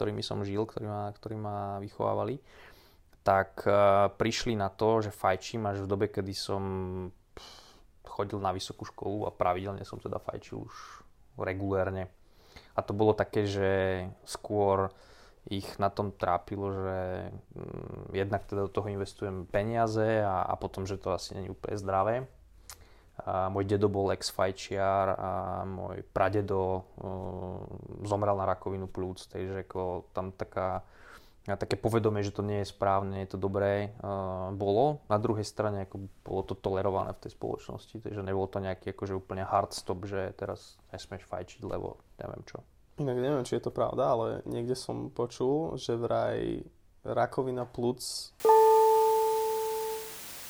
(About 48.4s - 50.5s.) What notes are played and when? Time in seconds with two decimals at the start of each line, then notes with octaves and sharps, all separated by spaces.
48.45 A4 A5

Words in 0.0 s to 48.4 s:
ktorými som žil, ktorí ma, ktorí ma vychovávali, tak uh, prišli na to, že fajčím až v dobe, kedy som chodil na vysokú školu a pravidelne som teda fajčil už regulérne. A to bolo také, že skôr ich na tom trápilo, že mm, jednak teda do toho investujem peniaze a, a potom, že to asi není úplne zdravé. A môj dedo bol ex-fajčiar a môj pradedo uh, zomrel na rakovinu plúc, takže ako tam taká, také povedomie, že to nie je správne, je to dobré, uh, bolo. Na druhej strane ako bolo to tolerované v tej spoločnosti, takže nebolo to nejaký akože úplne hard stop, že teraz nesmieš fajčiť, lebo neviem čo. Inak neviem, či je to pravda, ale niekde som počul, že vraj rakovina plúc